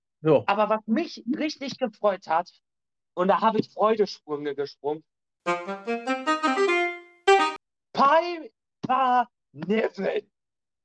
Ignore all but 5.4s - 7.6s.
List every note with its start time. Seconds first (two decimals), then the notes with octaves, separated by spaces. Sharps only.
5.45 F3
5.65 G3
5.85 A#3
6.05 C4
6.25 D#4
6.42 D#4
6.45 C4
6.57 G4
6.66 F4
7.26 G4
7.38 D#4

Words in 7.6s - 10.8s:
Piper Niven.